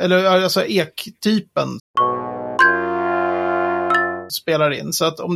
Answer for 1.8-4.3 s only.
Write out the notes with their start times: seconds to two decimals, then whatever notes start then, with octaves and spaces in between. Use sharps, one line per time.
1.97 B1 G#2 B2 C#6
2.59 F#2 F4 C6 G6 G#6
3.90 E6 A6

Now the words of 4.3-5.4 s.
spelar in. Så att om